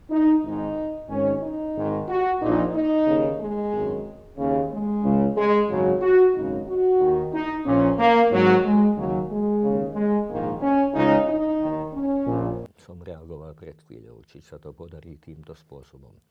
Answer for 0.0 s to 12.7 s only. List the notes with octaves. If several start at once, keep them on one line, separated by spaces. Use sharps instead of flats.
D#4
G#1 G#2 D#3 D#4
G#1 G#2 D#3 C#4
D#4
G#1 G#2 D#3
F#4
A#1 A#2 D#4
D#4
D#2 C#3
G#3
G#1 F#2 D#3
D#2 C#3
G#3
C#2 C#3
G#3
G#1 F#2 C#3 F#3
F#4
G#1 F#2 C#3 D#4
F#4
D#2 D#3
D#4
A#1 A#2 C#4
A#3
G#1 G#2 D#3 F#3
G#3
D#2 C#3 F#3
G#3
D#2 C#3
G#3
A#1 G#2 D#3 A#3
C#4
C#2 C#3 D#4
D#4
D#2 D#3
C#4
A#1 A#2